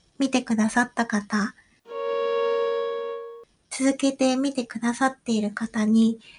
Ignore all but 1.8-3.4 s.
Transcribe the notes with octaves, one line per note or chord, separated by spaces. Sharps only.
A#4 C#5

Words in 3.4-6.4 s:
続けて見てくださっている方に